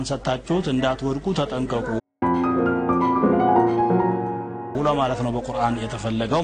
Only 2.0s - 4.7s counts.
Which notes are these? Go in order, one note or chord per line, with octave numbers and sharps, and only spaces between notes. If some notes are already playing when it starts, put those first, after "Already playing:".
F2 B5
D#6
F3 A#3
F6
F2 D6
B5
D6
F3 G#3 B3
F5
F#5
G#5
A#2 A#5
G#5
F#3 A#3
A#5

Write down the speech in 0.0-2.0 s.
ሰጥታችሁት እንዳትወድቁ ተጠንቀቁ